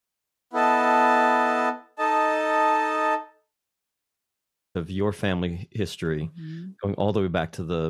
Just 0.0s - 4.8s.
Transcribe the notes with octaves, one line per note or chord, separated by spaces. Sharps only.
B3 E4 A4 D#5 A5
D#4 A4 D#5 A5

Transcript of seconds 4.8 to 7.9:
of your family history, mm-hmm. going all the way back to the